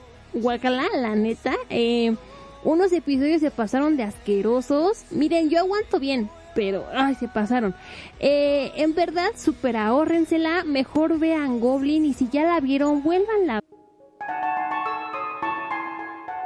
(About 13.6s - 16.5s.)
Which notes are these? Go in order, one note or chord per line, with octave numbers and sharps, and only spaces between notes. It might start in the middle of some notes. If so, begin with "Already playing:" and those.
Already playing: D#4
G#4
C#5
G#5
D#4 F#5 A5
A5 C#6
D#4 G#5 C6
A5 C#6
A4 C#6 E6
C#5 C6 D#6
E4 A5 C#6
E4 G#5 C6
A4 G#5 C6
C5 F#5 A5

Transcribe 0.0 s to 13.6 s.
guacala, la neta, eh, unos episodios se pasaron de asquerosos. Miren, yo aguanto bien, pero ay, se pasaron. Eh, en verdad, super ahórrensela, mejor vean Goblin y si ya la vieron, vuélvanla a